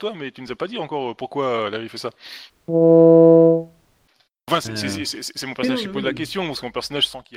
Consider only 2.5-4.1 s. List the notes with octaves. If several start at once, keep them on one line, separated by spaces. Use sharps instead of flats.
E3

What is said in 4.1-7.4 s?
Enfin, c'est Euh. c'est- c'est- c'est mon personnage qui pose la question, parce que mon personnage sent qu'il